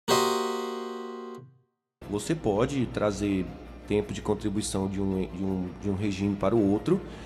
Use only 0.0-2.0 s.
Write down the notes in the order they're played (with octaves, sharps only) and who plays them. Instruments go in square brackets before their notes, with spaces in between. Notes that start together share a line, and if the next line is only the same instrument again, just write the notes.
[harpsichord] A#3 F#4 G4 C5 D#5